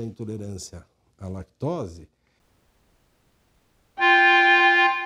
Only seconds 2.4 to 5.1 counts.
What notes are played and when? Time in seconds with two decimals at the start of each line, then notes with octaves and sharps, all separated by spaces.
4.00 F4 G5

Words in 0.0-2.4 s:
intolerância à lactose